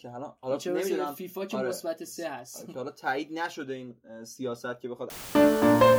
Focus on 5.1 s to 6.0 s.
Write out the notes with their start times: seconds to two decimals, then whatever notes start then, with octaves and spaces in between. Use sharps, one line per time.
5.35 A3 D4
5.62 A#2 D4
5.81 C5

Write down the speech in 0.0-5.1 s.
که حالا حالا نمی‌دونم. فیفا که آره. مثبت 3 هست. که حالا تایید نشده این سیاست که بخواد